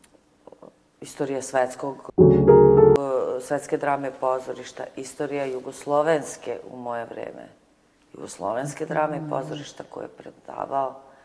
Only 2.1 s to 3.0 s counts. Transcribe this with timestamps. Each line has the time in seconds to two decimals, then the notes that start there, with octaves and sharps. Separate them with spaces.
2.18 D2 C#3 F#3
2.47 G#4 A#4
2.77 A4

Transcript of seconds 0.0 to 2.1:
istorija svetskog,